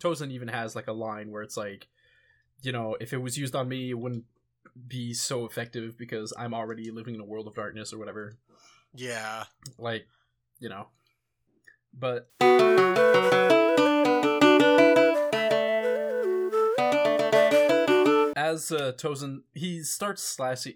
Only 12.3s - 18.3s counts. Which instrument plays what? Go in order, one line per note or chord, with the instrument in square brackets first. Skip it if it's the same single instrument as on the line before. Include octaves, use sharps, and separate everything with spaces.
[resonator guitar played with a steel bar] B3 [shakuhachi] F#4
[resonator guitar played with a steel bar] A3
F#3
[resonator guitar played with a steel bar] A3 [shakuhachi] B4
[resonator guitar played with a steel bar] F#3
[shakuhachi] B4
[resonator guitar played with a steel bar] F#3
[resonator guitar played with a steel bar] E4 [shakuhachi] A4
[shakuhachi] B4
[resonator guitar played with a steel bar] D4
[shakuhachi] D5
[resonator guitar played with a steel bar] B3 [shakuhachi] B4
[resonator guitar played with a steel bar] D4 [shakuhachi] A4
[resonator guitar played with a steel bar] D4 [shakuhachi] F#4
[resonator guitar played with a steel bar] D4 [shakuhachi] B4
[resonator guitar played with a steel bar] E4
E4
[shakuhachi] D5
[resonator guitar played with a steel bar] A3 [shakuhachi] E5
[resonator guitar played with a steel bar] A3 [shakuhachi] D5
[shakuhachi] E5
B4
D5
B4
F#4
A4
[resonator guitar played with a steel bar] B3 [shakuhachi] D5
[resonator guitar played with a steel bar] D4
A3
A3
[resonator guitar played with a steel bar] A3 [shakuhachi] D5
[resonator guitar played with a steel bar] D4 [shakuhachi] D5
[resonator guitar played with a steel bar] E4 [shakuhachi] B4
[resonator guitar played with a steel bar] D4 [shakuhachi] F#4
[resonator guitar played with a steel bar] D4 [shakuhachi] A4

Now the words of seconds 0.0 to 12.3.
Tozen even has like a line where it's like, you know, if it was used on me, it wouldn't be so effective because I'm already living in a world of darkness or whatever. Yeah. Like, you know. But